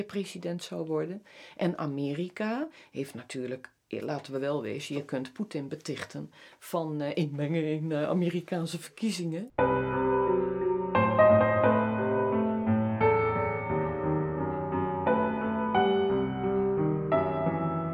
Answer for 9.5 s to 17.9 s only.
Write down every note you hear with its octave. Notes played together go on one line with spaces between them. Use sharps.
C2 B4
C3
F#3
F#3
A2 C5
D#5
A2
C5
A3 B4
C3
A3
A2
E2 A4
E2
D#2
D#3
F#2
F#2
A3 B4
A3
G3 F#5
C2
G3
D#3
F#2 E5
E3